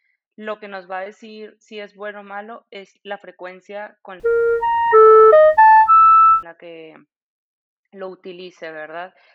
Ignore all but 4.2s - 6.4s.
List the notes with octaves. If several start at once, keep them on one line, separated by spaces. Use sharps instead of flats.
A#4
A#5
A4
D#5
A5
E6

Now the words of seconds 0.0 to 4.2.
lo que nos va a decir si es bueno o malo es la frecuencia con